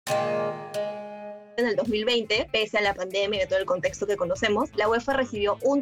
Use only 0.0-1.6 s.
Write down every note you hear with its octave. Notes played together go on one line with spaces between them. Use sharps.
A#2 D#3 G#3 A#3
G#3